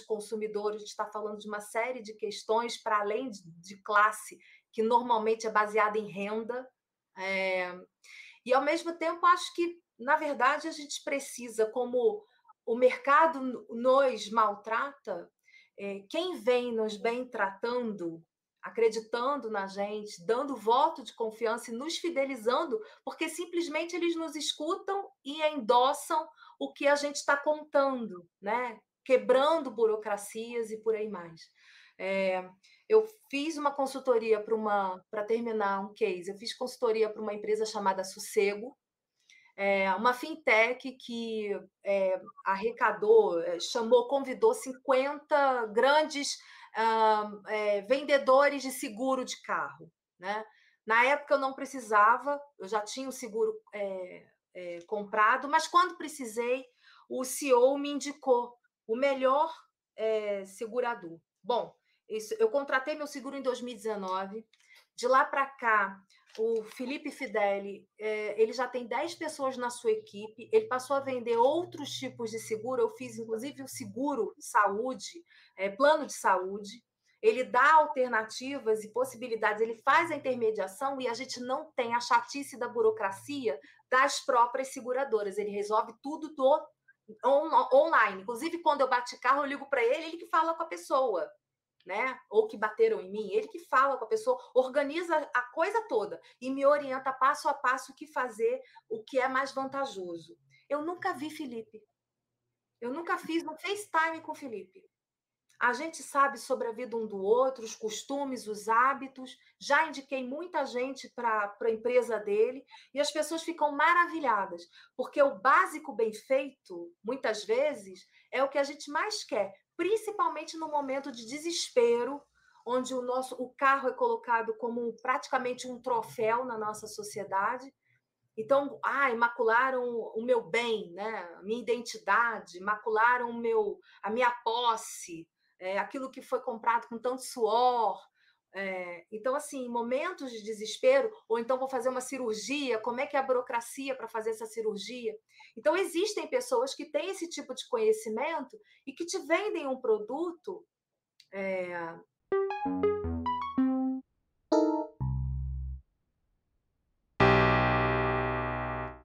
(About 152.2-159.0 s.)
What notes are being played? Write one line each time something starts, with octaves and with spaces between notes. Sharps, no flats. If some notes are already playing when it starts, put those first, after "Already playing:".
G4
G#5
F#2
G#4
E2
B5
C#6
C4
D#4 E4 A4 A#4
C2
B1 G4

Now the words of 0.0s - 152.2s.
consumidores, a gente está falando de uma série de questões para além de, de, classe, que normalmente é baseada em renda. É, e, ao mesmo tempo, acho que na verdade, a gente precisa, como o mercado nos maltrata, é, quem vem nos bem tratando, acreditando na gente, dando voto de confiança e nos fidelizando, porque simplesmente eles nos escutam e endossam o que a gente está contando, né? Quebrando burocracias e por aí mais. É, eu fiz uma consultoria para uma para terminar um case, eu fiz consultoria para uma empresa chamada Sossego, é, uma fintech que é, arrecadou, é, chamou, convidou 50 grandes uh, é, vendedores de seguro de carro. Né? Na época eu não precisava, eu já tinha o seguro é, é, comprado, mas quando precisei, o CEO me indicou o melhor segurador. Bom, isso, eu contratei meu seguro em 2019. De lá para cá, o Felipe Fideli, é, ele já tem 10 pessoas na sua equipe, ele passou a vender outros tipos de seguro, eu fiz inclusive o seguro saúde, é, plano de saúde, ele dá alternativas e possibilidades, ele faz a intermediação e a gente não tem a chatice da burocracia das próprias seguradoras, ele resolve tudo do on, online, inclusive quando eu bate carro, eu ligo para ele, ele que fala com a pessoa, né? Ou que bateram em mim, ele que fala com a pessoa, organiza a coisa toda e me orienta passo a passo o que fazer, o que é mais vantajoso. Eu nunca vi Felipe. Eu nunca fiz um FaceTime com Felipe. A gente sabe sobre a vida um do outro, os costumes, os hábitos. Já indiquei muita gente para a empresa dele e as pessoas ficam maravilhadas, porque o básico bem feito, muitas vezes, é o que a gente mais quer, principalmente no momento de desespero, onde o nosso o carro é colocado como praticamente um troféu na nossa sociedade. Então, ah, macularam o meu bem, né? a minha identidade, macularam o meu, a minha posse, é, aquilo que foi comprado com tanto suor. É, então, assim, momentos de desespero, ou então vou fazer uma cirurgia, como é que é a burocracia para fazer essa cirurgia? Então, existem pessoas que têm esse tipo de conhecimento e que te vendem um produto é,